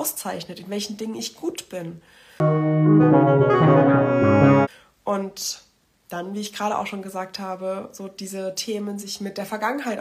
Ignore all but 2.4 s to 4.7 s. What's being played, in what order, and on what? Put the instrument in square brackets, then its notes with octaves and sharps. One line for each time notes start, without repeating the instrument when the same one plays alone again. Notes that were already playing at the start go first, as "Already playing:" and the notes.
Already playing: [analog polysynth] D#3 [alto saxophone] F#4
[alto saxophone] G#3
[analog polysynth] B2 [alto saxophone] B3
[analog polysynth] C#3 [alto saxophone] C#4
[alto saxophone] C#4
[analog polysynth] B2 [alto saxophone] C#4
[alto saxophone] G#4
F#4
[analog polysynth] D#3
[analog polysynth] C#3 [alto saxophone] C#4
[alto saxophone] B3
[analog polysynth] C#3 [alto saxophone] C#4
[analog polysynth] B2
G#2
C#3